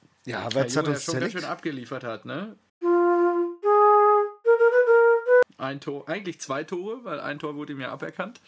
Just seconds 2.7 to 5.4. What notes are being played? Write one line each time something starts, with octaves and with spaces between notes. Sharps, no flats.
F4
G#4
A#4
A#4
B4
A#4
B4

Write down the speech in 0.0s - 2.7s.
ja, Havertz hat uns schon ganz schön abgeliefert hat, ne?